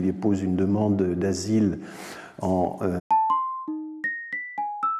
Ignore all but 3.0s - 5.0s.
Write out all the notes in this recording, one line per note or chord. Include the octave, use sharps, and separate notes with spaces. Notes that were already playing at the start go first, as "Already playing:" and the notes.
A5
C6
D#4
A#6
B6
G#5
E6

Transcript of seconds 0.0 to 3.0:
déposent une demande d'asile en